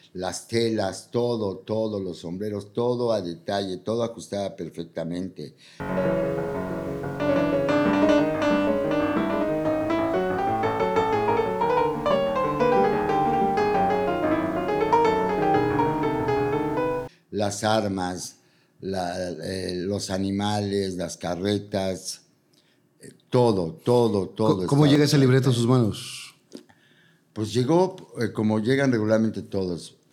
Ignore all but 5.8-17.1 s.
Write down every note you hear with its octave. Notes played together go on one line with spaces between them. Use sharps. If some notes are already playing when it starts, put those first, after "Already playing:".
Already playing: F#1
F#2
C#4
E3
C#3
F#1
F#2
E3
C#3
F#1
F#2 D4
C#4
E3 D4
C#3 C#4
G#1 D4
G2
D4
G#3 D#4
D4
D#3 D#4
G#1
D4
G2
G#3 C#4
D#3
D4
G#1
G2 E4
G#3 D4
D#4
D#3
A1 D#4
A2
E4
A1
F#3 F#4
A1
G4
A2
A1 A4
F#3 A4
A1 A4
A2 G#4
A1 A#4
A4
F#3
D#2 A#4
B4
D3 A#4
A#3
D5
G3 C#5
D#2
C5
D3
A#3 B4
G3 G4
G#4
D#2
D3 G4
A#3
G4
G3
G#1 G#4
F#2 G4
F#3 G#4
D#3 F4
G#1 D#4
E4
F#2
F#3 F4
D#3 G#4
A4
G#1 A#4
F#2 A4
F#3
G#4
D#3 G4
E1 G#4
D2
A#4
D#3
C3 A4
E1
G#4
D2
D#3 A4
C3
B4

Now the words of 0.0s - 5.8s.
las telas, todo, todo, los sombreros, todo a detalle, todo ajustaba perfectamente.